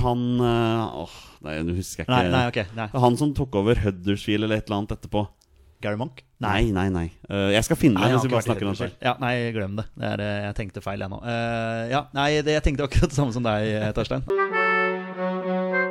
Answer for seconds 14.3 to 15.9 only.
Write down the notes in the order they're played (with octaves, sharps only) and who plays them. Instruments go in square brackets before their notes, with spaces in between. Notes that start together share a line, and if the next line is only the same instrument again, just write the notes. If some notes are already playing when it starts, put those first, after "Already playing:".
Already playing: [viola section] G3
[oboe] G4
[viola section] F#3 [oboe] A4
[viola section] F#3
F#3
[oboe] C5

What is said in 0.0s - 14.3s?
han uh, Åh, nei, nå husker jeg ikke. Nei, nei, okay, Nei. Han som tok over Huddersfield eller et eller annet etterpå. Gary Monk? Nei, nei, nei. Uh, jeg skal finne Nei, det han mens vi bare snakker om det selv. Ja, nei, glem det. det er, eh, jeg tenkte feil, jeg nå. Uh, ja, nei, det, jeg tenkte akkurat det samme som deg, Torstein.